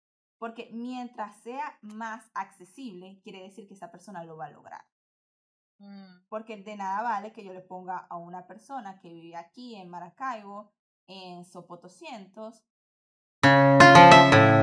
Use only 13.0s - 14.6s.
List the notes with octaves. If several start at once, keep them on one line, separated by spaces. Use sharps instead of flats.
C#3
F4
F3
E5
A2